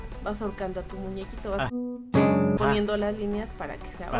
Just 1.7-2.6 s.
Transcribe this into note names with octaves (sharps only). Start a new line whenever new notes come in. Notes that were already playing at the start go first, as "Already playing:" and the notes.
Already playing: B3
F#2 C#3 G#3 D4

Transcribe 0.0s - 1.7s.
vas ahorcando a tu muñequito, vas Ajá.